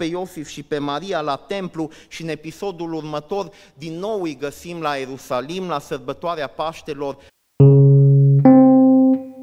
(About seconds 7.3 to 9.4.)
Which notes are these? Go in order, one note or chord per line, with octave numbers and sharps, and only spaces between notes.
C#3
C4